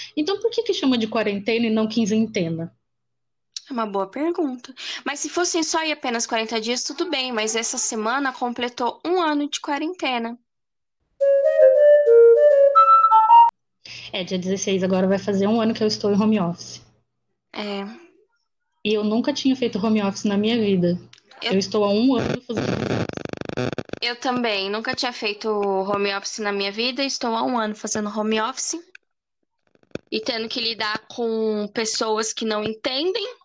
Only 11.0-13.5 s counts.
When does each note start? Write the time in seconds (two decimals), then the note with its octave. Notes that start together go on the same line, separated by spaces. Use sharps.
11.21 C#5
11.44 D#5
11.60 C5
11.74 D5
12.06 A#4
12.35 D5
12.51 C#5
12.75 E6
13.11 A5
13.28 A#5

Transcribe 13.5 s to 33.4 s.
É, dia 16 agora vai fazer um ano que eu estou em home office. É. E eu nunca tinha feito home office na minha vida. Eu- Eu, estou há um ano fazendo home office. Eu também nunca tinha feito home office na minha vida. Estou há um ano fazendo home office. E tendo que lidar com pessoas que não entendem